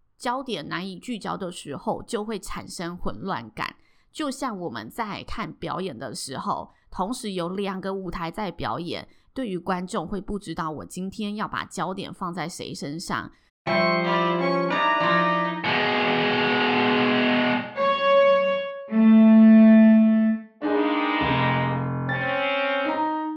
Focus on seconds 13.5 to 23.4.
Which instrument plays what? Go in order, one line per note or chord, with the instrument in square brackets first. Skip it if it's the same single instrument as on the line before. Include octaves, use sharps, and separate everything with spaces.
[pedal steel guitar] F3 C5 [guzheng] G3 [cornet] E5 [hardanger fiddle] C#6
[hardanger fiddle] E4 F4 [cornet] D5
[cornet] C#4 [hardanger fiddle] C#6
[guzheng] D#4 D#5 [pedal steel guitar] E4 B4 [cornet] D5 [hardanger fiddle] A#5
[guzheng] F3 F4 [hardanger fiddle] D#4 [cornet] D5
[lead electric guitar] B2 G#3
[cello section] C#5
A3
[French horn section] G2 G#3 A#3 [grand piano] D4 D#4 G#4
[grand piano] F1
[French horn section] C4 C#4 [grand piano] A6
[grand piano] D#4 A#5